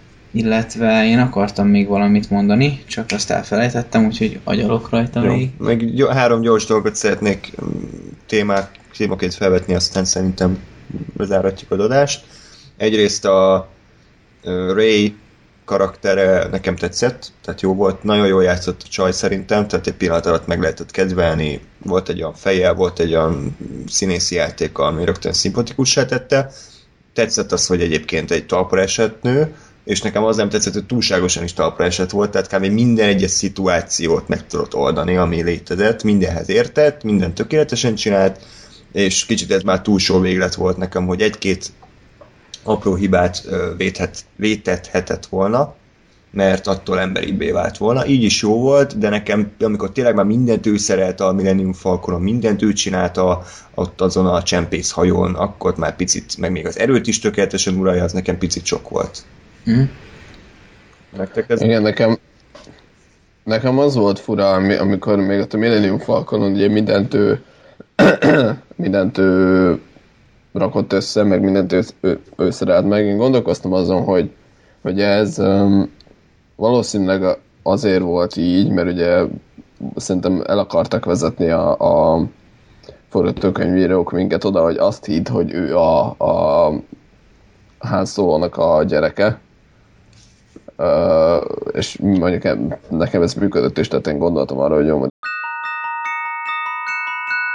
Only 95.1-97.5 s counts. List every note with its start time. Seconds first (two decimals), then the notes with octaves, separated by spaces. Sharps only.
95.23 D#6 F#6 A#6 E7
95.44 A#5
95.64 D#6 F#6 A#6 E7
95.84 A#5
96.05 D#6 A#6 C#7 E7
96.25 A#5
96.46 D#6 A#6 C#7 E7
96.66 B5
96.87 F#6 C#7 E7
97.07 B5
97.27 F#6 C#7 E7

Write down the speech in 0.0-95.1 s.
illetve én akartam még valamit mondani, csak azt elfelejtettem, úgyhogy agyalok rajta Jó. még. Meg gy- három gyors dolgot szeretnék mm, témák, témaként felvetni, aztán szerintem bezáratjuk a adást. Egyrészt a Ray karaktere nekem tetszett, tehát jó volt, nagyon jól játszott a csaj szerintem, tehát egy pillanat alatt meg lehetett kedvelni, volt egy olyan feje, volt egy olyan színészi játéka, ami rögtön szimpatikussá tette. Tetszett az, hogy egyébként egy talpra esett nő, és nekem az nem tetszett, hogy túlságosan is talpra esett volt, tehát kb. minden egyes szituációt meg tudott oldani, ami létezett, mindenhez értett, minden tökéletesen csinált, és kicsit ez már túl só véglet volt nekem, hogy egy-két apró hibát ö, védhet, vétethetett volna, mert attól emberibbé vált volna. Így is jó volt, de nekem, amikor tényleg már mindent ő szerelte a Millennium Falconon, mindent ő csinálta ott azon a csempész hajón, akkor már picit, meg még az erőt is tökéletesen uralja, az nekem picit sok volt. Hm? Nektek ez Igen, nekem, nekem az volt fura, ami, amikor még ott a Millennium Falconon ugye mindent ő, mindent ő rakott össze, meg mindent ő, ő, szerelt meg. Én gondolkoztam azon, hogy, hogy ez um, valószínűleg azért volt így, mert ugye szerintem el akartak vezetni a, a forgatókönyvírók minket oda, hogy azt hidd, hogy ő a, a Han Solo-nak a gyereke, Uh, és mondjuk em- nekem ez működött, és tehát én gondoltam arra, hogy jó, majd